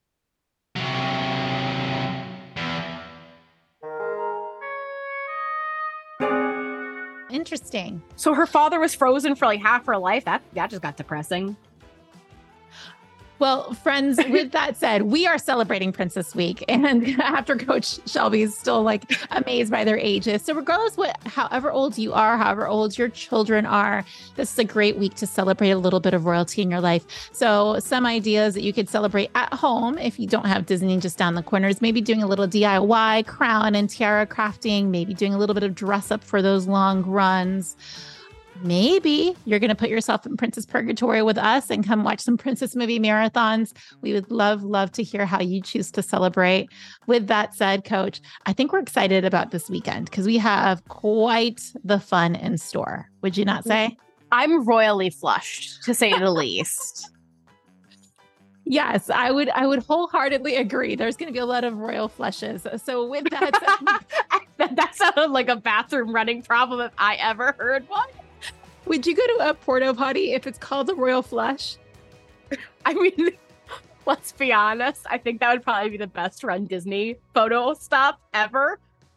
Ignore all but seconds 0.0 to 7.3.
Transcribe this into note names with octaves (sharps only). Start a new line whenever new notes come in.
C3 F#3
E2
D#3 A#4
G#3
A#5
C#5
D#5
C4 F#4 G#4 D5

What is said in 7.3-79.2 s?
Interesting. So her father was frozen for like half her life. That that just got depressing. Well, friends, with that said, we are celebrating Princess Week. And after Coach Shelby's still like amazed by their ages. So, regardless what however old you are, however old your children are, this is a great week to celebrate a little bit of royalty in your life. So, some ideas that you could celebrate at home if you don't have Disney just down the corners, maybe doing a little DIY crown and tiara crafting, maybe doing a little bit of dress up for those long runs maybe you're going to put yourself in Princess Purgatory with us and come watch some Princess movie marathons. We would love, love to hear how you choose to celebrate. With that said, Coach, I think we're excited about this weekend because we have quite the fun in store. Would you not say? I'm royally flushed, to say the least. Yes, I would I would wholeheartedly agree. There's going to be a lot of royal flushes. So with that, that, that sounded like a bathroom running problem if I ever heard one. Would you go to a porta potty if it's called the royal flush? I mean, let's be honest. I think that would probably be the best run Disney photo stop ever.